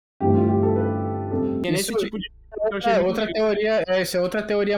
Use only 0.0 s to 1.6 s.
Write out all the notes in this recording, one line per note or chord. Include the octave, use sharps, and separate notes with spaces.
G1 G2 E3 A3 C4 G4
F4
G4
A4
B4
F1 F2 C3 G3 A4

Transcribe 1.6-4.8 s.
é nesse tipo de é, outra teoria, é, essa é outra teoria